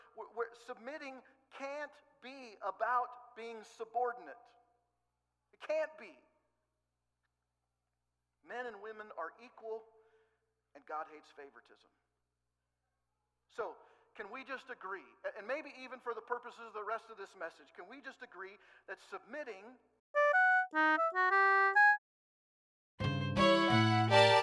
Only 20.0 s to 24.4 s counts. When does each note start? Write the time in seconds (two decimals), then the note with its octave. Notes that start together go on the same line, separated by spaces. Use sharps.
20.16 D5
20.34 F#5
20.75 D#4
20.98 E5
21.15 F#4
21.31 G4
21.76 G#5
23.00 G2 C#3 C5
23.37 E3 G3 E4 C#5
23.70 A2 F#5
24.10 G4 A#4 D5 A5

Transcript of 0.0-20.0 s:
We're submitting can't be about being subordinate. It can't be. Men and women are equal, and God hates favoritism. So, can we just agree, and maybe even for the purposes of the rest of this message, can we just agree that submitting